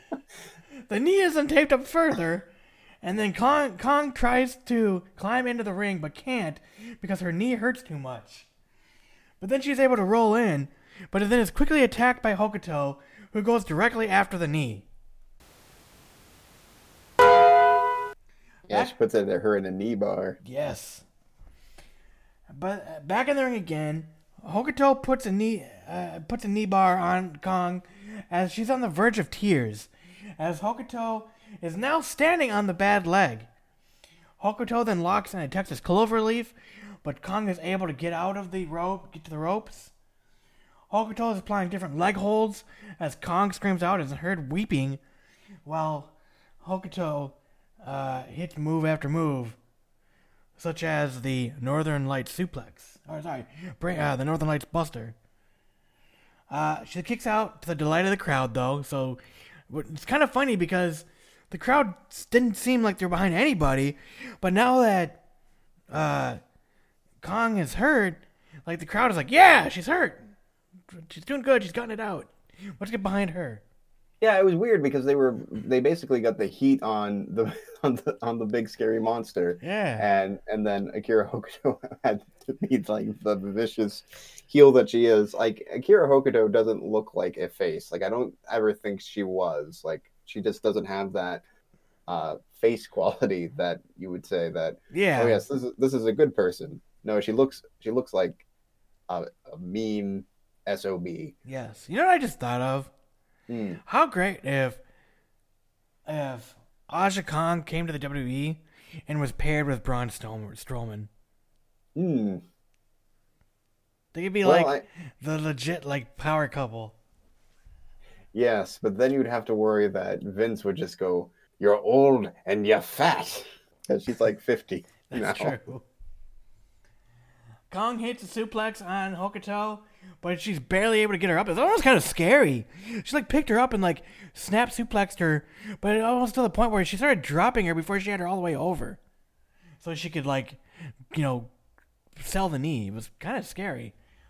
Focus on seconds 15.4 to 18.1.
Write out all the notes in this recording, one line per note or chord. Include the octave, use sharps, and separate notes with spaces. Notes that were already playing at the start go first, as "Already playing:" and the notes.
G#4 B4 F5 B5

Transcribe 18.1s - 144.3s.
Yeah, she puts her in a knee bar. Yes. But uh, back in the ring again, Hokuto puts a knee uh, puts a knee bar on Kong as she's on the verge of tears, as Hokuto is now standing on the bad leg. Hokuto then locks in a Texas cloverleaf, but Kong is able to get out of the rope, get to the ropes. Hokuto is applying different leg holds as Kong screams out and is heard weeping, while Hokuto uh, hits move after move such as the Northern Lights suplex. Or sorry, uh, the Northern Lights Buster. Uh, she kicks out to the delight of the crowd, though. So it's kind of funny because the crowd didn't seem like they're behind anybody, but now that uh, Kong is hurt, like the crowd is like, "Yeah, she's hurt. She's doing good. She's gotten it out. Let's get behind her." Yeah, it was weird because they were they basically got the heat on the on the on the big scary monster. Yeah. And and then Akira Hokuto had to be like the vicious heel that she is. Like Akira Hokuto doesn't look like a face. Like I don't ever think she was. Like she just doesn't have that uh face quality that you would say that Yeah. oh yes, this is this is a good person. No, she looks she looks like a, a mean SOB. Yes. You know what I just thought of? Hmm. How great if if Aja Kong came to the WWE and was paired with Braun Strowm- Strowman. Hmm. They could be Well, like I- the legit like power couple. Yes, but then you'd have to worry that Vince would just go, "You're old and you're fat," because she's like fifty That's now. true. Kong hits a suplex on Hokuto, but she's barely able to get her up. It's almost kind of scary. She like picked her up and like snap suplexed her, but almost to the point where she started dropping her before she had her all the way over, so she could like, you know, sell the knee. It was kind of scary.